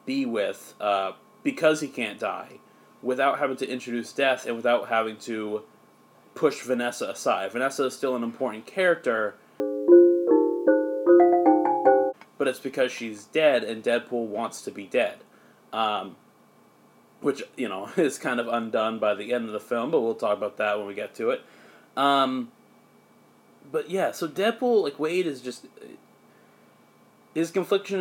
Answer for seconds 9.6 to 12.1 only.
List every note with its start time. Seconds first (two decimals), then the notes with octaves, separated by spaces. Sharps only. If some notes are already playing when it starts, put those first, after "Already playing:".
Already playing: D4 G#4 C5
9.88 F4 C5
10.27 D#4 G4 A#4
10.67 D#4 G#4 C5
11.06 F4 C5 D#6
11.20 F5
11.32 F5
11.46 D#4 G#4 C5 G5
11.65 G#5
11.85 D4 G4 C5 G5